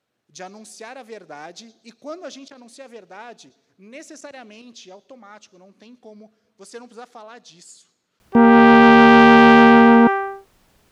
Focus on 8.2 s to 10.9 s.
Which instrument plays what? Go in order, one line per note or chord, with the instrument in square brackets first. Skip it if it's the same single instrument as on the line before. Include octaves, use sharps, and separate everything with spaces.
[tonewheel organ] A#3 [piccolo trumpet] G4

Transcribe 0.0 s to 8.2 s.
de anunciar a verdade, e quando a gente anuncia a verdade, necessariamente, é automático, não tem como, você não precisa falar disso.